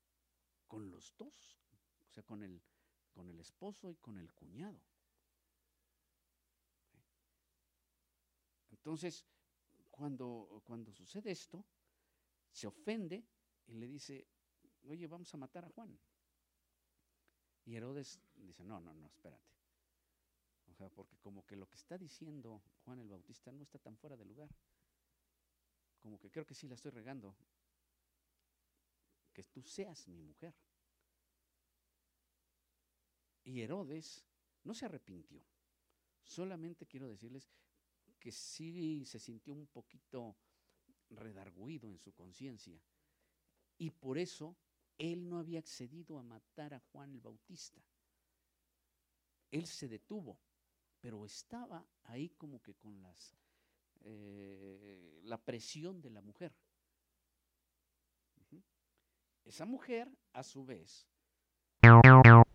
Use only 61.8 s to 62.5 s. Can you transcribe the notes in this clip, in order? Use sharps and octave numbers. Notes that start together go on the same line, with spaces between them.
A#2
C3
A#2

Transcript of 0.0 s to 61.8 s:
con los dos, o sea, con el, con el esposo y con el cuñado. Entonces, cuando, cuando sucede esto, se ofende y le dice, oye, vamos a matar a Juan. Y Herodes dice, no, no, no, espérate. O sea, porque como que lo que está diciendo Juan el Bautista no está tan fuera de lugar. Como que creo que sí la estoy regando. Que tú seas mi mujer. Y Herodes no se arrepintió. Solamente quiero decirles que sí se sintió un poquito redarguido en su conciencia. Y por eso él no había accedido a matar a Juan el Bautista. Él se detuvo, pero estaba ahí como que con las, eh, la presión de la mujer. Esa mujer, a su vez,